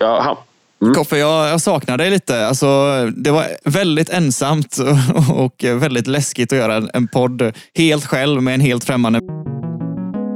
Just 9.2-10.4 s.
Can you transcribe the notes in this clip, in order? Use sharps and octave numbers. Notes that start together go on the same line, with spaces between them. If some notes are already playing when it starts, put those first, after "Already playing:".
Already playing: F#3
D#3
A#2 C#3
E3
E3 C#4
F#3
G#3 B3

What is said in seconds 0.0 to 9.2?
Ja, han- Mm. Koffe, jag, jag saknar dig lite. Alltså, det var väldigt ensamt och, och väldigt läskigt att göra en, en podd helt själv med en helt främmande